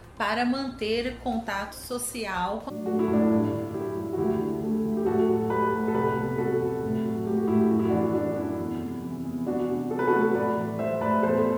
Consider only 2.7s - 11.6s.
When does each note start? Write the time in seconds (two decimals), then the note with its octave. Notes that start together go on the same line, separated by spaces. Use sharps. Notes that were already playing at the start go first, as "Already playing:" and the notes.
Already playing: A2 F#3 D4
2.86 A3 F#4
2.99 E4
3.08 A2
3.13 D4
3.27 G2 E4
3.51 D3
3.74 F#3 E4 G4
3.96 G2
4.13 F#4
4.17 D2 E4 G4
4.40 D3
4.62 A3
4.85 D2
4.97 G4
5.06 A2 F#4 A4
5.28 F#3
5.50 A3 G4 B4
5.72 A2
5.88 A4
5.94 C2 G4 B4
6.16 B2
6.38 G3 F#4 A4
6.61 C2
6.83 A2
7.04 F#3
7.27 A3 G4
7.37 F#4
7.47 A2 E4 G4
7.70 F#2 F#4
7.79 E4
7.89 E3 D4 F#4
8.15 A3 D4
8.36 F#2 E4
8.58 E2
8.81 C3
9.02 E3
9.25 E2
9.46 E2 D4 F#4
9.69 C3
9.91 F#3 A4
9.99 B4
10.07 F#4 A4
10.12 A3
10.35 A2 B4 D5
10.57 E3
10.79 G3 C5 E5
11.00 A2 B4 D5
11.23 E2 A4 C5